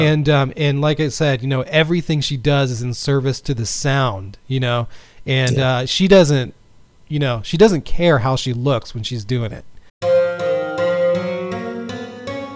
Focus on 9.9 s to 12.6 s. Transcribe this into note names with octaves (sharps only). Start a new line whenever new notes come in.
F3
D#3
F3
F#3
A#3
B3
C#4